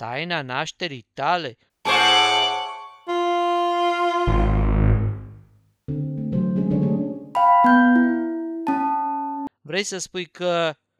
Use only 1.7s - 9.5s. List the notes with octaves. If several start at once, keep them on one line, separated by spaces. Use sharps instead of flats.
A2 G#4 C5 F#5 A5 C#6 D6
F4
G#1
D3 C4
A3
C3 E3 F#3 C5
G#3 C#4 D4 G#4
D3 F#3 D4 G#4 C#5
A3 C#4 G4 G#4
F5 G5 B5
B3 G6
E4
C#4 A5